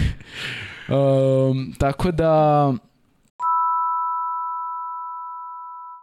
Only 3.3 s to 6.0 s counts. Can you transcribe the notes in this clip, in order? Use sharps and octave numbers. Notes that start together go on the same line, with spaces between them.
B5 E6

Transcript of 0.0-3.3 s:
um, tako da